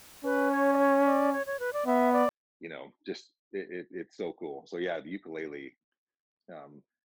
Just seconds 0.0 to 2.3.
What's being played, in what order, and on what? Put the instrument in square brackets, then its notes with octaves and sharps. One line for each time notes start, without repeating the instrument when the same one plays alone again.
[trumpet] C#4 [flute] B4
[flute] C#5
D5
C#5
D5
C#5
C#5
B4
D5
[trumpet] B3 [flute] E5
[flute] D5